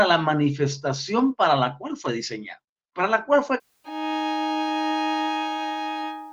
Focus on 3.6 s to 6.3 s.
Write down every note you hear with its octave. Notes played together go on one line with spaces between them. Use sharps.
D#4 G#5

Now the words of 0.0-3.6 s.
a la manifestación para la cual fue diseñado, para la cual fue